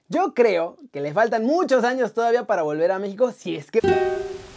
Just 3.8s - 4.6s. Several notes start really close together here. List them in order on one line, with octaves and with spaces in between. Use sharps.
G4 F#4 D#5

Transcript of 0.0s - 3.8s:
Yo creo que le faltan muchos años todavía para volver a México si es que